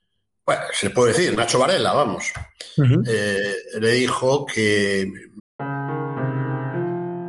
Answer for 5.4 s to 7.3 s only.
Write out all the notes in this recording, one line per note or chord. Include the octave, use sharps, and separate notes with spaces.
C#3
D#3
C3
D#3
F3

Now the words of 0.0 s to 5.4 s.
bueno, se puede decir, Nacho Varela, vamos, eh, le dijo que